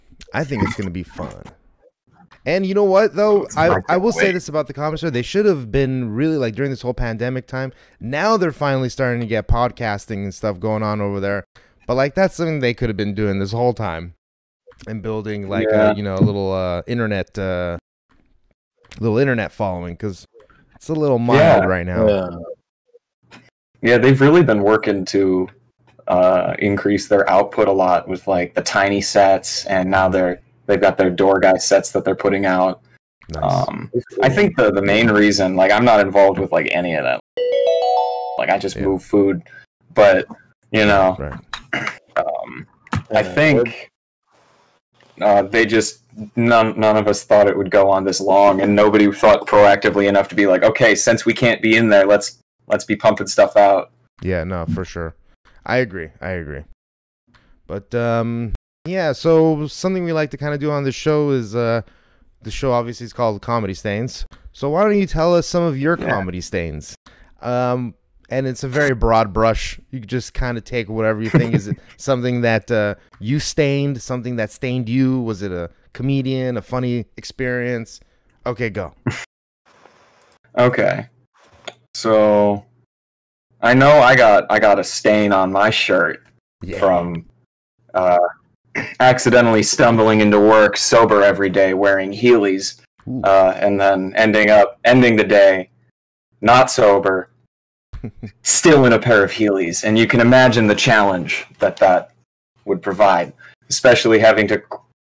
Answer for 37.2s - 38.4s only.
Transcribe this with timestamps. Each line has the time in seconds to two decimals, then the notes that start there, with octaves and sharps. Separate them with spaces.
37.37 B4
37.52 C#5
37.67 E5
37.82 F#5
37.97 A5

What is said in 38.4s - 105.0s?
Like, I just Yeah. move food, but you know, right. um, I think uh, they just none none of us thought it would go on this long, and nobody thought proactively enough to be like, okay, since we can't be in there, let's let's be pumping stuff out. Yeah, no, for sure. I agree. I agree. But um yeah, so something we like to kind of do on the show is uh the show obviously is called Comedy Stains. So why don't you tell us some of your Yeah. comedy stains? Um and it's a very broad brush. You just kind of take whatever you think is it something that uh, you stained, something that stained you. Was it a comedian, a funny experience? Okay, go. Okay. So I know I got I got a stain on my shirt Yeah. from uh, accidentally stumbling into work sober every day wearing Heelys, uh, and then ending up ending the day not sober, still in a pair of Heelys, and you can imagine the challenge that that would provide, especially having to c-